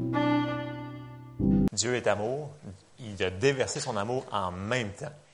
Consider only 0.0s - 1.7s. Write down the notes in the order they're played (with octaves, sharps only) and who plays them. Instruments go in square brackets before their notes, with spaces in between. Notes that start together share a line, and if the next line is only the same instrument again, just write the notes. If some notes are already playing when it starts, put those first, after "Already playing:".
Already playing: [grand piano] B2 F#3 C4 E4
[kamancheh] D4
[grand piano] G1 G2 E3 G3 C4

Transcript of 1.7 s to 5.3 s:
Dieu est amour. Il a déversé son amour en même temps.